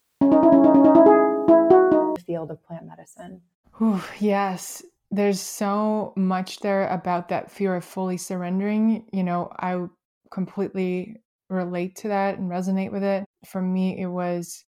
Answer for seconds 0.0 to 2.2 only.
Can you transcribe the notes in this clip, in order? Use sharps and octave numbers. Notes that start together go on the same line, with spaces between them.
C#4
D#4
E4
C#4
D#4
C#4
D#4
E4
G#4
E4
F#4
D#4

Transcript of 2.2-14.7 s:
field of plant medicine. Ooh, yes. There's so much there about that fear of fully surrendering. You know, I completely relate to that and resonate with it. For me, it was